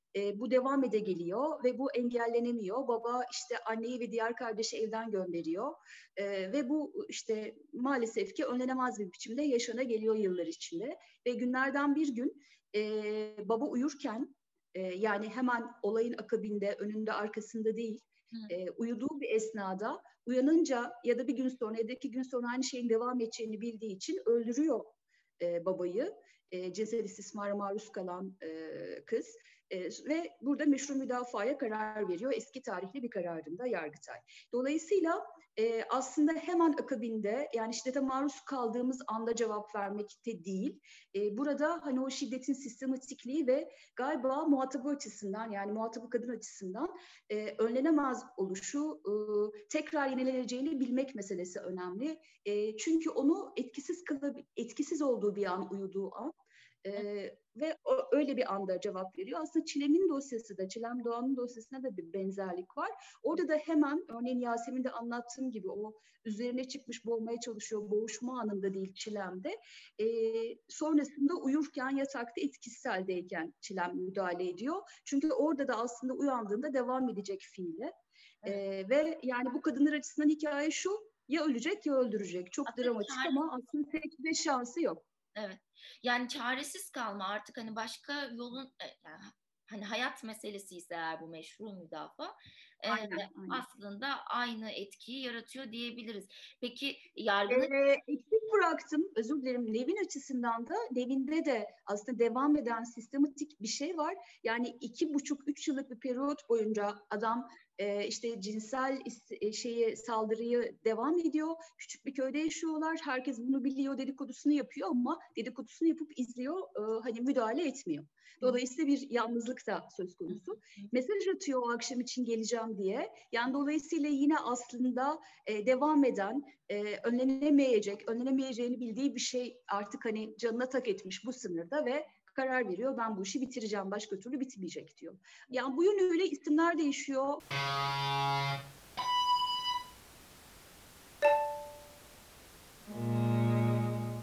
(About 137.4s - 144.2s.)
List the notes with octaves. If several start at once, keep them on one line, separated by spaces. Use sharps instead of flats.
C#3
B5
D5 A5
A#2 G#3